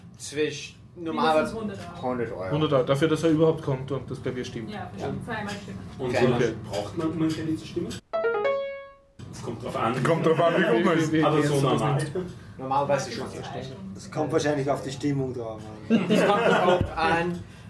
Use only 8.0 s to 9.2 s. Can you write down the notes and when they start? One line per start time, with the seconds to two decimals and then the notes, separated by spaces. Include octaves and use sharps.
8.13 E5
8.24 A#4
8.34 G#4
8.44 C#5